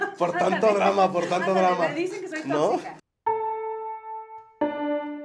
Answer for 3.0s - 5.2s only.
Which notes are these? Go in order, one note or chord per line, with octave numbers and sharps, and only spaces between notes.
A4
D4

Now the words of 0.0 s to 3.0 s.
Por Ándale. tanto drama, por tanto Ándale, drama. me dicen que soy ¿No? tóxica.